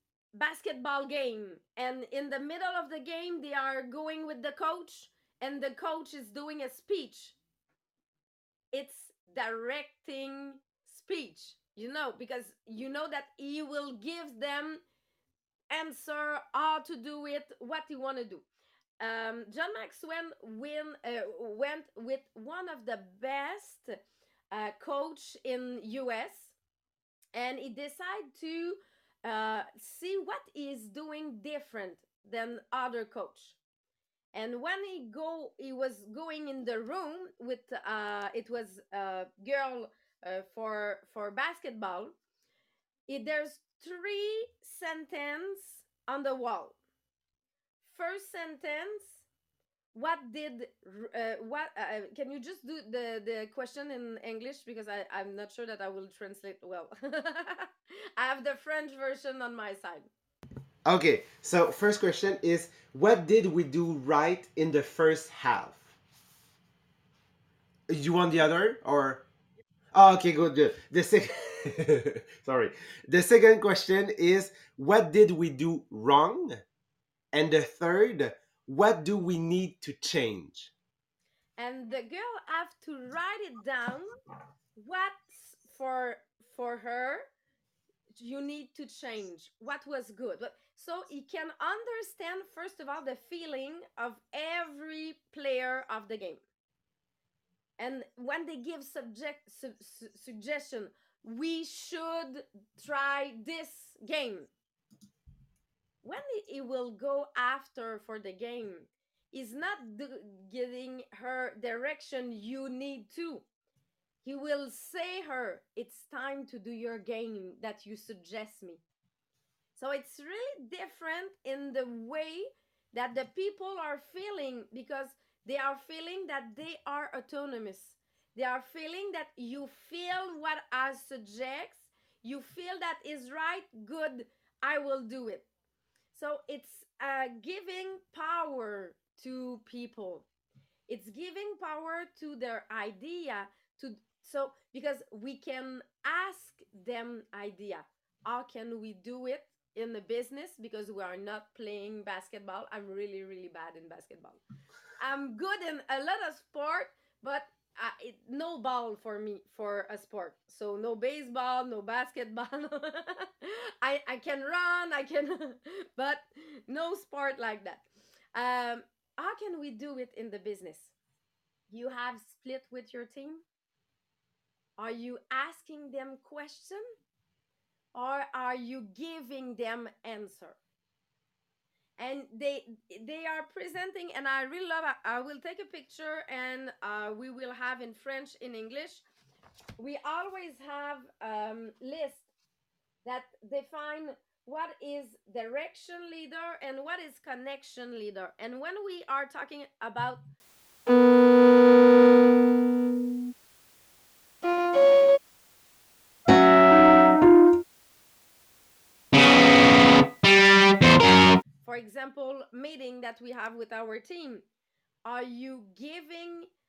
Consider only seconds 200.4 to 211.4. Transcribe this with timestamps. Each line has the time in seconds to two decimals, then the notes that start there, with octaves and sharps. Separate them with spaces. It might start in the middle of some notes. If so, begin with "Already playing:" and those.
200.87 B3 A#4
204.44 F4
204.74 C#5
206.28 F#3 C#4 F#4 E5
206.71 D#4
207.22 F4
209.13 C#3 B3
210.24 G3
210.81 E2 C5
211.00 F#2 A#4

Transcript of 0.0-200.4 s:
basketball game, and in the middle of the game, they are going with the coach, and the coach is doing a speech. It's directing speech you know because you know that he will give them answer how to do it what he want to do. Um, john maxwell win, uh, went with one of the best uh, coach in us and he decided to uh, see what is doing different than other coach. And when he go he was going in the room with uh, it was a girl uh, for for basketball it, there's three sentence on the wall. First sentence what did uh, what uh, can you just do the the question in english? Because i i'm not sure that i will translate well. I have the french version on my side. Okay so first question is what did we do right in the first half? You want the other or Oh, okay, good, good. The second, sorry. The second question is, what did we do wrong? And the third, what do we need to change? And the girl have to write it down. What for for her you need to change? What was good? So he can understand first of all the feeling of every player of the game and when they give subject su- su- suggestion we should try this game. When he will go after for the game is not giving her direction you need to. He will say her it's time to do your game that you suggest me. So it's really different in the way that the people are feeling because they are feeling that they are autonomous. They are feeling that you feel what I suggest, you feel that is right, good, I will do it. So it's uh, giving power to people. It's giving power to their idea to so because we can ask them idea. How can we do it in the business because we are not playing basketball. I'm really really bad in basketball. I'm good in a lot of sport, but uh, it, no ball for me for a sport. So no baseball, no basketball. I I can run, I can, but no sport like that. Um, how can we do it in the business? You have split with your team. Are you asking them question, or are you giving them answer? And they they are presenting and i really love i will take a picture and uh, we will have in french in english. We always have um, list that define what is direction leader and what is connection leader. And when we are talking about